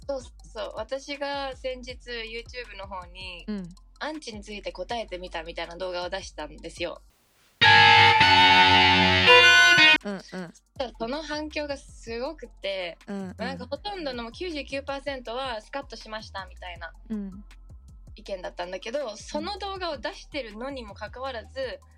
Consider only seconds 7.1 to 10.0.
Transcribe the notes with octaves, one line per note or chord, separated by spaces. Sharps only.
A#4 G#5 A5
F#2 F#5
F4 B4
F#6
D#4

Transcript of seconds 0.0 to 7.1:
そうそう。私が先日 YouTube の方に、うん アンチについて答えてみたみたいな動画を出したんですよ。